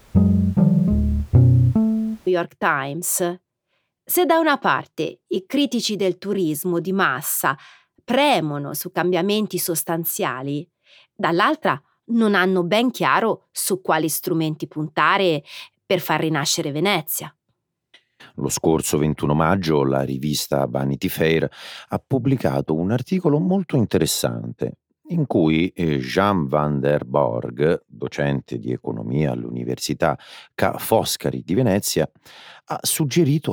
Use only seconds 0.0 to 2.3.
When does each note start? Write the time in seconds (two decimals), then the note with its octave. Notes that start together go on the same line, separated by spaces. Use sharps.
0.15 F#2 F#3 G#3
0.57 D3 D#3 F3 G3
0.88 D1 G#3
1.33 F#2 B2 C#4
1.75 A3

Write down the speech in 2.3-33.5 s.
York Times, se da una parte i critici del turismo di massa premono su cambiamenti sostanziali, dall'altra non hanno ben chiaro su quali strumenti puntare per far rinascere Venezia. Lo scorso 21 maggio la rivista Vanity Fair ha pubblicato un articolo molto interessante in cui eh, Jean van der Borg, docente di economia all'Università Ca' Foscari di Venezia, ha suggerito